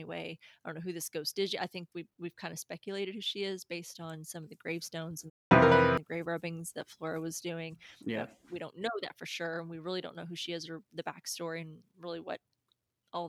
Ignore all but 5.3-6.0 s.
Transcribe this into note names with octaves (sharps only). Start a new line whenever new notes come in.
F2 C3 E3 B4
A#4
B4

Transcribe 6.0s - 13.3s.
the grave rubbings that Flora was doing. Yeah. But we don't know that for sure, and we really don't know who she is or the backstory and really what all